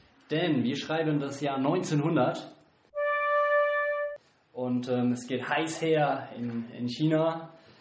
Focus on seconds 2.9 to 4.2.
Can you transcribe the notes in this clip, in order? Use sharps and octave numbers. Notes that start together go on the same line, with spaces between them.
D5